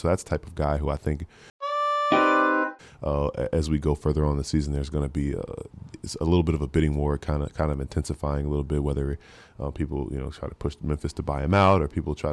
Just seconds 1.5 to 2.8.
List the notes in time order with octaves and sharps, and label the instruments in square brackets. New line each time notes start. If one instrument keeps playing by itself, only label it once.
[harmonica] D5
[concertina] C4 B4 [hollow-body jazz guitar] D#4 G4